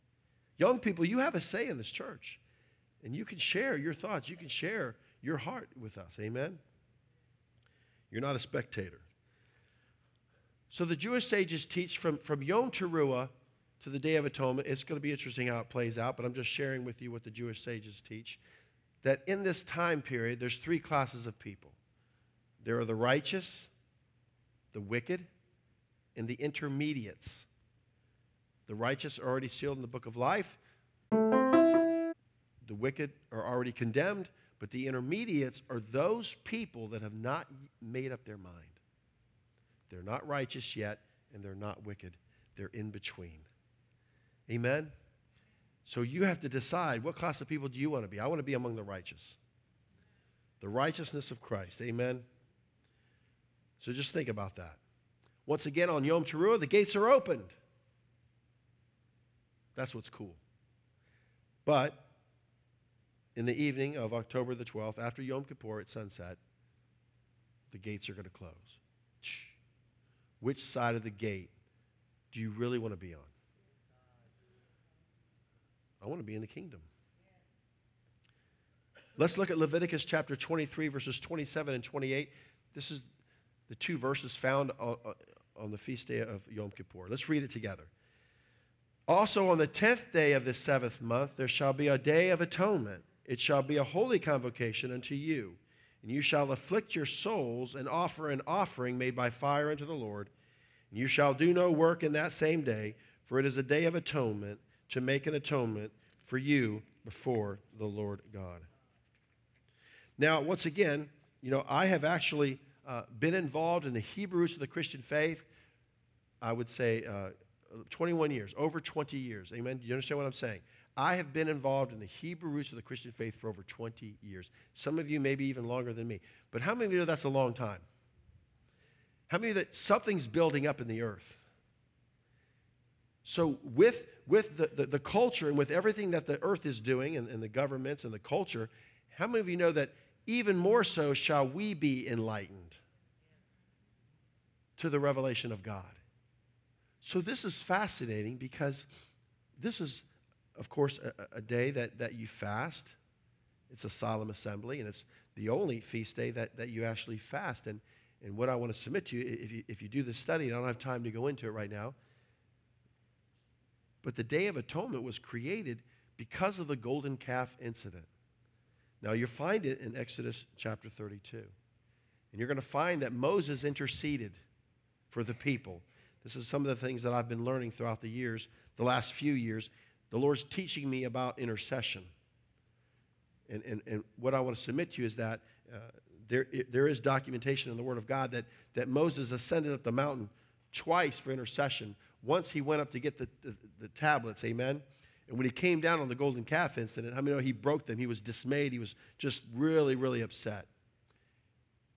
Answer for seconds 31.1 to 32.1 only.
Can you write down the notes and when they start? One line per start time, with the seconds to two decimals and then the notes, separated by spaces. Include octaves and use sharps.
31.12 A3
31.32 C4
31.53 E4
31.74 E4